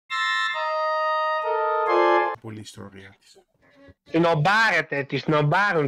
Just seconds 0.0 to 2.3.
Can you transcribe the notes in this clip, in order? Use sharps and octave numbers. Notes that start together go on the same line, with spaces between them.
C6 E6 A6 A#6
D#5 A#5
A4 A#4 D#5
F4 A4 C5 D5 G#5 C6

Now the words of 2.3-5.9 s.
πολύ η ιστορία της. Συνομπάρετε, τη συνομπάρουν